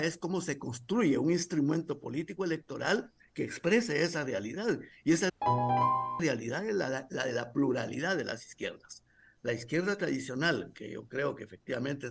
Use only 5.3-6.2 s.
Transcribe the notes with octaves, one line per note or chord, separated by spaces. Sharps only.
G#5
B2 B5
G#5
G5
B5
C6